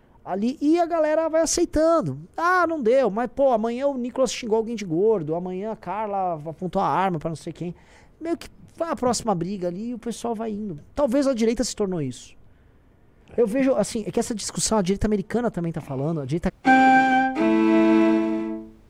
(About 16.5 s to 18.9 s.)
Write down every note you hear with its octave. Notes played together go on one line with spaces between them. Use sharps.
C4 G5
A3 E4